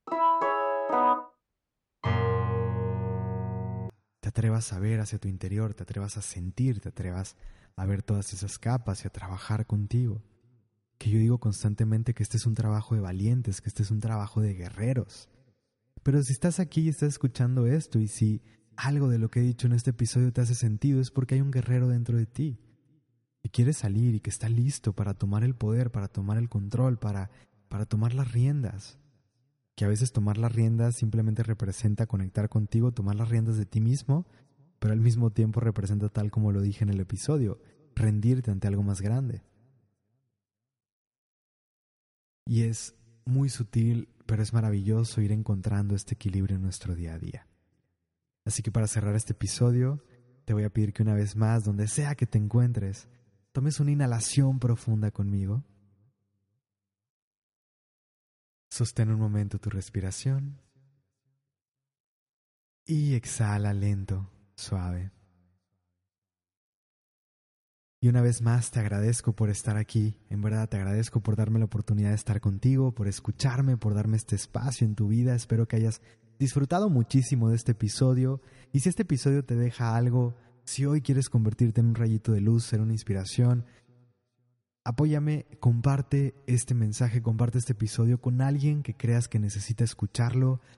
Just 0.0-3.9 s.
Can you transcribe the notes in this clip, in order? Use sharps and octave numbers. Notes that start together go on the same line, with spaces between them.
E4 E6
G#4 C#5 E5
B3 D#4
F#2 A#2 C6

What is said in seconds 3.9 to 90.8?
te atrevas a ver hacia tu interior, te atrevas a sentir, te atrevas a ver todas esas capas y a trabajar contigo. Que yo digo constantemente que este es un trabajo de valientes, que este es un trabajo de guerreros. Pero si estás aquí y estás escuchando esto y si algo de lo que he dicho en este episodio te hace sentido es porque hay un guerrero dentro de ti que quiere salir y que está listo para tomar el poder, para tomar el control, para, para tomar las riendas. Que a veces tomar las riendas simplemente representa conectar contigo, tomar las riendas de ti mismo pero al mismo tiempo representa tal como lo dije en el episodio, rendirte ante algo más grande. Y es muy sutil, pero es maravilloso ir encontrando este equilibrio en nuestro día a día. Así que para cerrar este episodio, te voy a pedir que una vez más, donde sea que te encuentres, tomes una inhalación profunda conmigo. Sostén un momento tu respiración y exhala lento suave. Y una vez más te agradezco por estar aquí, en verdad te agradezco por darme la oportunidad de estar contigo, por escucharme, por darme este espacio en tu vida. Espero que hayas disfrutado muchísimo de este episodio. Y si este episodio te deja algo, si hoy quieres convertirte en un rayito de luz, ser una inspiración, apóyame, comparte este mensaje, comparte este episodio con alguien que creas que necesita escucharlo,